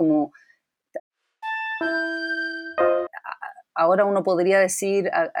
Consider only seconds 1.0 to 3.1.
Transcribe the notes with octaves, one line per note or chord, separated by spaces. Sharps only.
A5
E4 G6
F4 C5 D#5